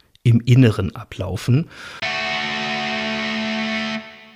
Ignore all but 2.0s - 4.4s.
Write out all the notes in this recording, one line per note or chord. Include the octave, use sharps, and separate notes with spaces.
A3 F#4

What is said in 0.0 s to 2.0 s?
im Inneren ablaufen.